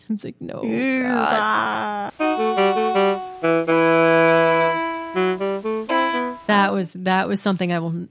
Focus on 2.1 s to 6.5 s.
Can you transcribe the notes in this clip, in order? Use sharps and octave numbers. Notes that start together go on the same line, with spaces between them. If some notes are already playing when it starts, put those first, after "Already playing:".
D#4 F#4
A3
G3
A3
G3
E3
E3 E4
F#3
G3
A3
C4 E4
B3